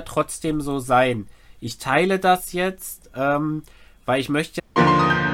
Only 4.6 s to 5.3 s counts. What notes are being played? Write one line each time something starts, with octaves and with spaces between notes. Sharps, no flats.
D#2 D3 F3 A#3 C6
C6
D#6
G6